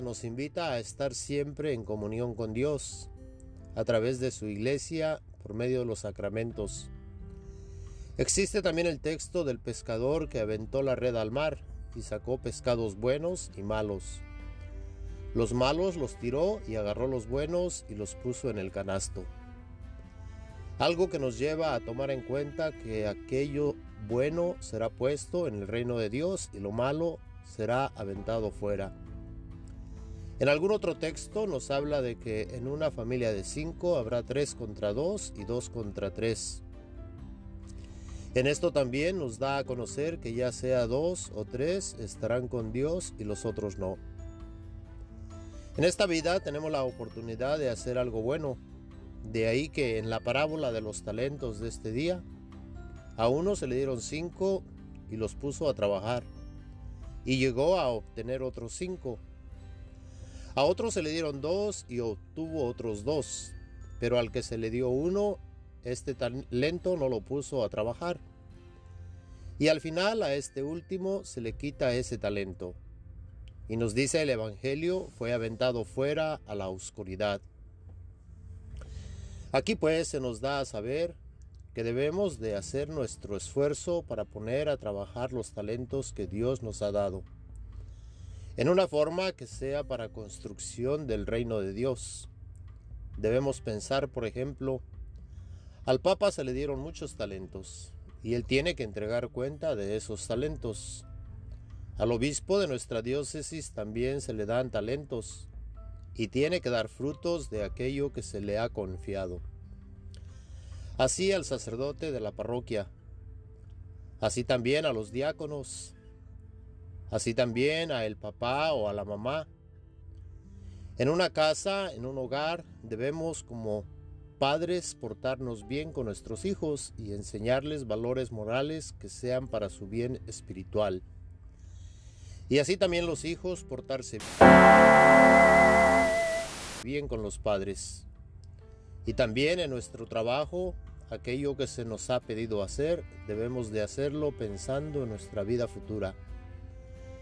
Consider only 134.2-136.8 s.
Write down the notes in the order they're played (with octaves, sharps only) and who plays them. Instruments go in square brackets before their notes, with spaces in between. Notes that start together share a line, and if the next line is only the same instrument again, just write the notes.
[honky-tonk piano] D2 F#3 C4 [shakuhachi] E5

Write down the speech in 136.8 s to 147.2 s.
bien con los padres. Y también en nuestro trabajo, aquello que se nos ha pedido hacer, debemos de hacerlo pensando en nuestra vida futura.